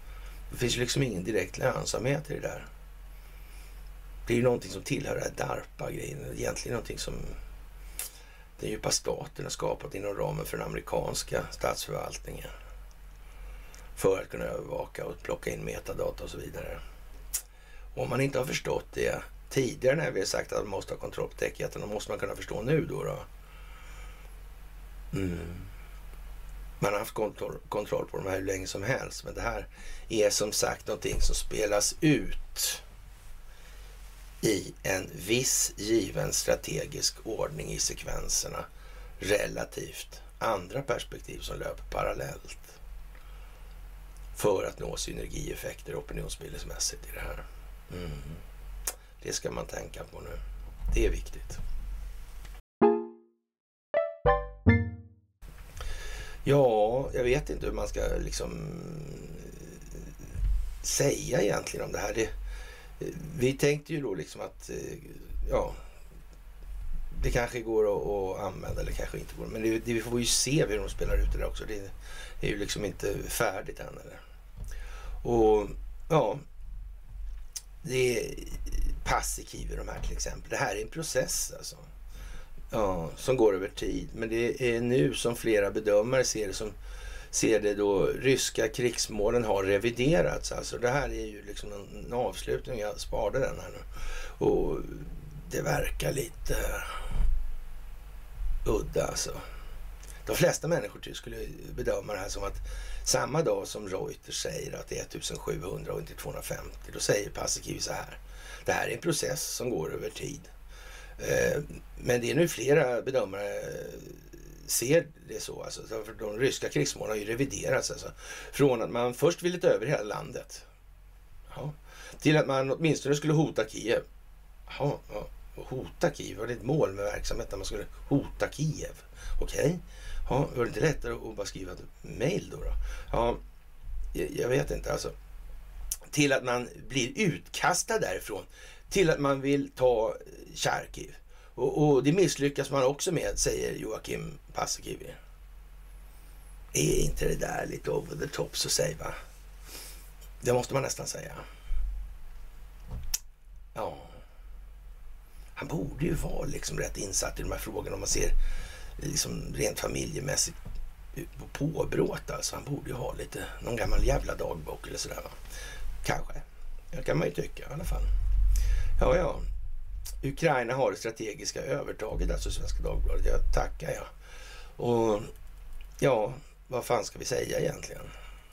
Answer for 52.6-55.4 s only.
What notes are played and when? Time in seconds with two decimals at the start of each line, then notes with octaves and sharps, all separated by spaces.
52.82 A#3 F4 G#4 G#5 A5
53.94 D5 E5
54.25 G1 B4 D5 G5 C6 A6
54.66 F2 G#2 A#3 A#4 A6 C7